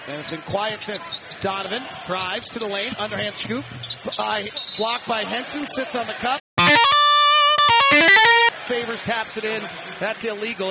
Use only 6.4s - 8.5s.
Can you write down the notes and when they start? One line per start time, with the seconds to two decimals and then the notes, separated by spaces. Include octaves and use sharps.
6.59 F3
6.67 D4
6.75 A#4
6.84 C#5
6.92 D5
7.58 D5
7.70 A#4
7.80 C#5
7.91 D4
8.01 E4
8.08 G4
8.16 A4
8.25 A#4